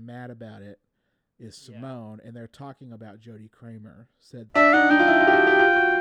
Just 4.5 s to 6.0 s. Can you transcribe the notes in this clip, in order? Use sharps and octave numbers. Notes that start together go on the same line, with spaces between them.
D4 E5
D#4 F#5
D#4 G5
F4
E4
F4
G4
F#4
G4
F4
F#4